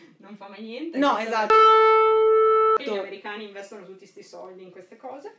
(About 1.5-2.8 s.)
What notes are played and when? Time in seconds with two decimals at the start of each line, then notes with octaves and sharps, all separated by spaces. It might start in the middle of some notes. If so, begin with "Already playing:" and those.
Already playing: A4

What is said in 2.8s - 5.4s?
perché Gli americani investono tutti questi soldi in queste cose.